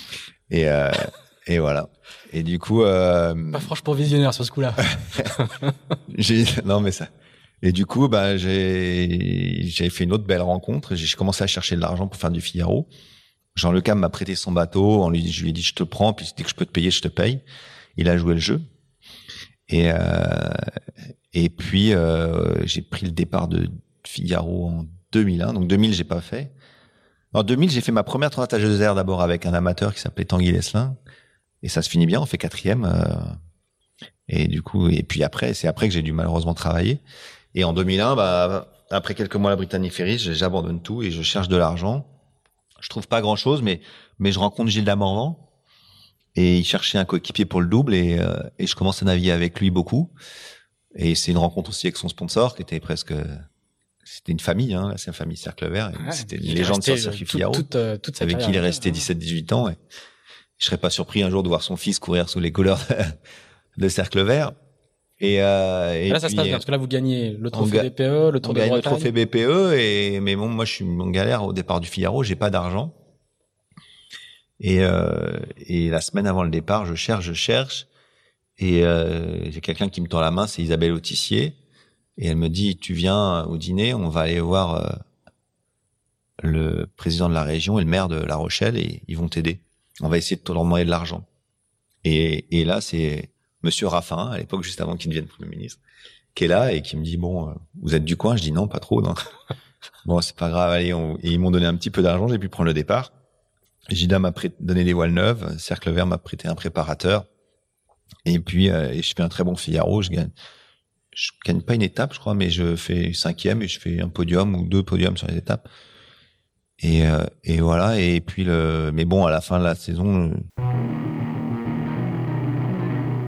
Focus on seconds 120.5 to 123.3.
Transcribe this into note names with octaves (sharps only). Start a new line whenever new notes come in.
B2
A#2 E3
A#2 D#3
A#2 D#3
A#2
A#2
A#2
A#2 D#3
D#3
A#2
D#3
B2 F3
B2 E3
B2 D#3
B2 D3
D3
B2 D#3
F#3
B2
F3
B2 D3
B2 D#3